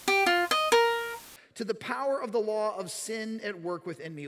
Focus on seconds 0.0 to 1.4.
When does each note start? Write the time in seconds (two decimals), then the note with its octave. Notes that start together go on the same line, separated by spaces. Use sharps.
0.08 G4
0.26 F4
0.51 D#5
0.72 A#4